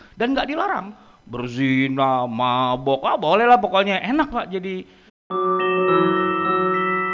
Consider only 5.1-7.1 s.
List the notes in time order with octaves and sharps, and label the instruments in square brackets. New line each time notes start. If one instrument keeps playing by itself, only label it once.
[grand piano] F#3 [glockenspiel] D6
[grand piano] F#3 [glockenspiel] A#6 E7 G7
[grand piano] F#3
[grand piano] E3 [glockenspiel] E6
[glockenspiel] A#6 E7
[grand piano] F#3 [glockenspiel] E6
[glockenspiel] B6 E7 G7